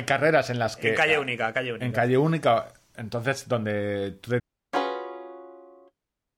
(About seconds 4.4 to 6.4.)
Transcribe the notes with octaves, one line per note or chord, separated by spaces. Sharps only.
C#4 F4 F#4 G#4 B4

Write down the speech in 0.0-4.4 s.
carreras en las que. En calle única, calle única. En calle única. Entonces, donde tú te